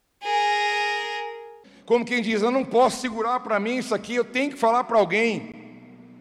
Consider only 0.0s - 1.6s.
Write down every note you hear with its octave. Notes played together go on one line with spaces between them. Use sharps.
G#4 A#4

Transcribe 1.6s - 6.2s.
Como quem diz: Eu não posso segurar para mim isso aqui, eu tenho que falar para alguém.